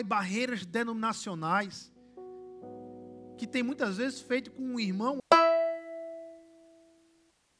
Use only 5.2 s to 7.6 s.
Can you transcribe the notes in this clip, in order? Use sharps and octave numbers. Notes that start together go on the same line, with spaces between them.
E4 E5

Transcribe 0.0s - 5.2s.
barreiras denominacionais que tem muitas vezes feito com um irmão,